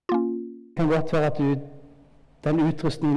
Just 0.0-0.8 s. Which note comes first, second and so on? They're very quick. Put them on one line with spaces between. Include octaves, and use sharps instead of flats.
F4 A#3 C#4